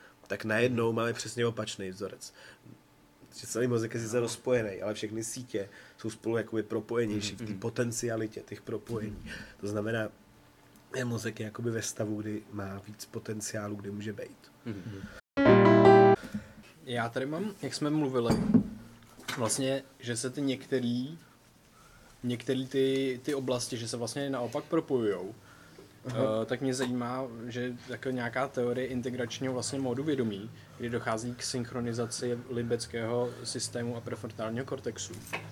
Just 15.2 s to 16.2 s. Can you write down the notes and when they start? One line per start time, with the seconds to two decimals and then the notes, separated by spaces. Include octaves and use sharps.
15.37 C#4
15.45 A#2 G3 D#4
15.65 E4
15.85 G4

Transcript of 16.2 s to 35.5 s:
Já tady mám, jak jsme mluvili, vlastně, že se ty některý, některý ty, ty oblasti, že se vlastně naopak propojujou. Uh, tak mě zajímá, že jako nějaká teorie integračního vlastně módu vědomí, kdy dochází k synchronizaci limbického systému a prefrontálního kortexu.